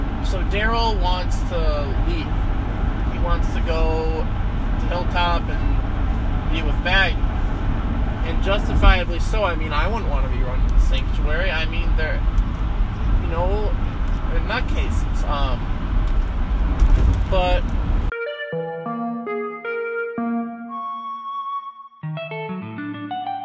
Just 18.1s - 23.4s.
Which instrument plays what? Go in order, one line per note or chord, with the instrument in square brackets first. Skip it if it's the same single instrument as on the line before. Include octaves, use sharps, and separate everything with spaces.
[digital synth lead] A#4
D5
E3
A#3
G#4
A#4
A#3
[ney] C#6
[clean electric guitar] D#3
E5
A4
F#3
A2
D4
D4
F#5
G5